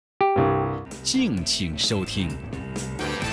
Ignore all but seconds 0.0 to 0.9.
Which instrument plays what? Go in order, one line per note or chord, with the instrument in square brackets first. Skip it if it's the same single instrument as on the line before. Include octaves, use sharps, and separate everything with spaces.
[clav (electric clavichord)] G4
[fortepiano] C2 G2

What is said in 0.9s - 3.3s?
敬请收听。